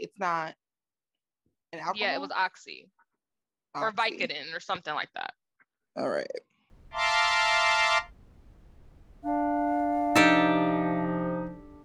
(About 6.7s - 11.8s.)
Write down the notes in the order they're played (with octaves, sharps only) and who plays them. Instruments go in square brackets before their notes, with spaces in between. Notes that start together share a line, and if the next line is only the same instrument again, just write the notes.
[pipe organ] E5 F5 A5 A#5 C6 D6
[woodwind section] D4 [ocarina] F5
[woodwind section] C3 F3 [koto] D4 G4 A4 [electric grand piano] D#4